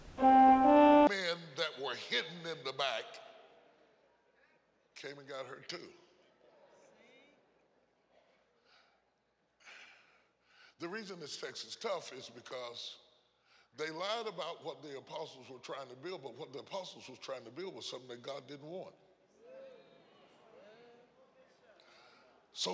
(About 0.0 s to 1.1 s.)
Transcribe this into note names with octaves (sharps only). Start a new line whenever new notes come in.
C4
D4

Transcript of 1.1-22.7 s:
men that were hidden in the back came and got her too. The reason this text is tough is because they lied about what the apostles were trying to build, but what the apostles was trying to build was something that God didn't want. So